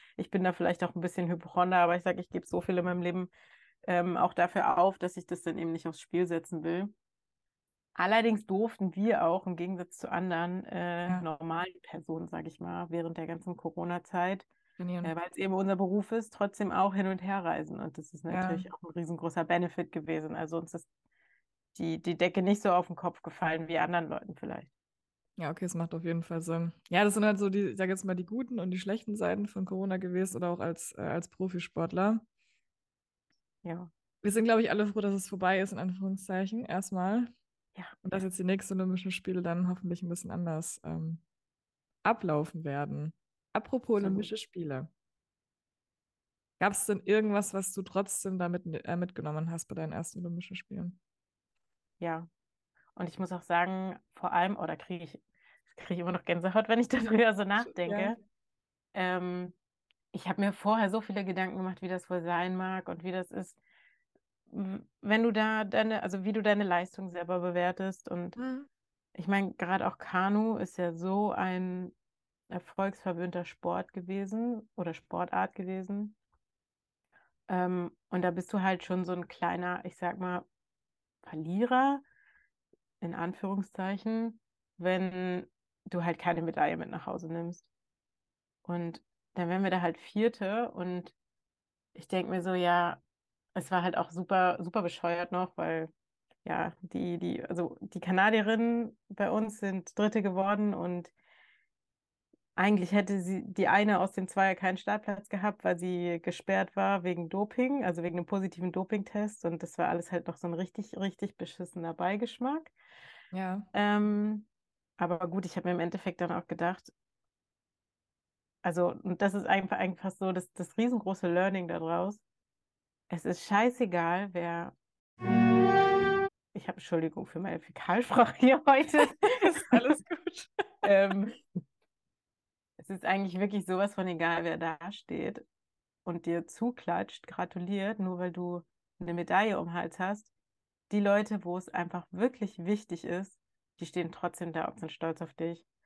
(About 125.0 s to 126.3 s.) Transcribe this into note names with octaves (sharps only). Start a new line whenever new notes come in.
A#2 G3 A#3 F#4
G4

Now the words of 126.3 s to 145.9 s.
ich habe Entschuldigung für meine Fäkalsprache hier heute. Ist alles gut. ähm, es ist eigentlich wirklich sowas von egal, wer da steht und dir zuklatscht, gratuliert, nur weil du eine Medaille um den Hals hast. Die Leute, wo es einfach wirklich wichtig ist, die stehen trotzdem da und sind stolz auf dich.